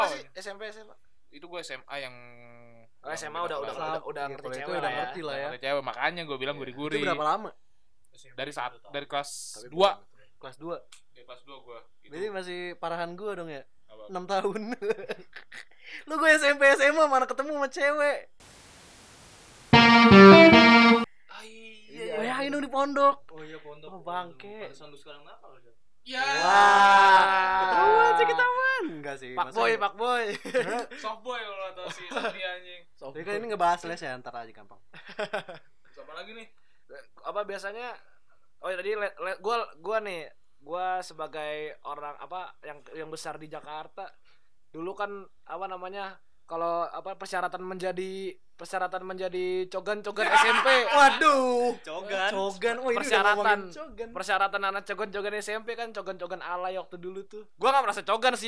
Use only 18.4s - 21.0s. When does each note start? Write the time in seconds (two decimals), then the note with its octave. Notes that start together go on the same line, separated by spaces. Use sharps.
19.74 A#3
20.12 G3
20.32 E4
20.53 A#3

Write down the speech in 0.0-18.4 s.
sih? SMP SMA. Itu gue SMA yang Oh, SMA udah udah Kelas- udah, udah iya, ngerti cewek udah lah ya. ngerti lah ya. Ada cewek makanya gue bilang Itu gurih-gurih. berapa lama? Dari saat dari kelas Tapi 2. Kelas 2. Dari kelas 2 gue. Berarti masih parahan gua dong ya? Apa? 6 tahun. Lu gue SMP SMA mana ketemu sama cewek?